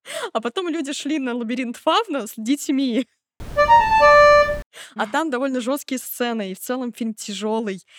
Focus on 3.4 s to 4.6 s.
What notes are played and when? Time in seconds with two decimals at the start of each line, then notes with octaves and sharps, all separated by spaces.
3.58 D5
3.68 A#5
3.79 A5
3.90 A5
4.01 D5